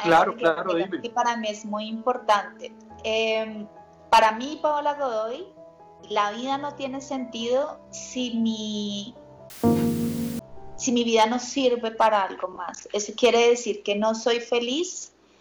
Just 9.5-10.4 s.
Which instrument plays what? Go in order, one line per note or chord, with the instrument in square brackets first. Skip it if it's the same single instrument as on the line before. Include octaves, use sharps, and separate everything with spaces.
[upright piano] G#1 F#2 F3 G#3 D#4 [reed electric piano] A#3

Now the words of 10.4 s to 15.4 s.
si mi vida no sirve para algo más. Eso quiere decir que no soy feliz